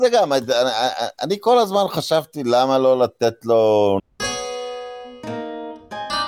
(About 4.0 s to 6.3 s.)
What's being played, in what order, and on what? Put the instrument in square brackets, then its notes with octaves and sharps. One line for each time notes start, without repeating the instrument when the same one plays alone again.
[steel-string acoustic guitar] B3 [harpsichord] G#4 C#5 G#5
[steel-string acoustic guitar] A#3 D#4
C4 D#5 G#5
[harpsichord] D4 D#4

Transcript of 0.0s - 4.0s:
זה גם, אני, אני כל הזמן חשבתי למה לא לתת לו